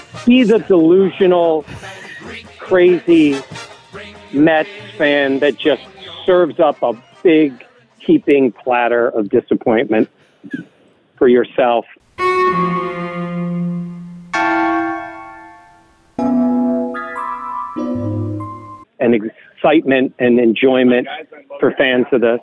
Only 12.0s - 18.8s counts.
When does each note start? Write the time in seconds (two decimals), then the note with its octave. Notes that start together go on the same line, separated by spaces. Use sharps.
12.19 F#4
12.49 F3
14.34 E4 F5 G5 A5 C#6
16.19 B3 C#4 F4 B4 E5 G#5
16.94 D#6 F6 G#6 A6 B6
17.16 B5 C6 D6 E6
17.76 B3 D#4 F4 C5 D5
17.95 G#2
18.40 C6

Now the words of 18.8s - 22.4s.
and excitement and enjoyment for fans of the